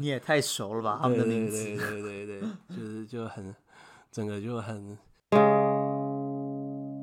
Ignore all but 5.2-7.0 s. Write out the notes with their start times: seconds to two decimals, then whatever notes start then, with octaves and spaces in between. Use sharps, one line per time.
5.32 C#3 G#3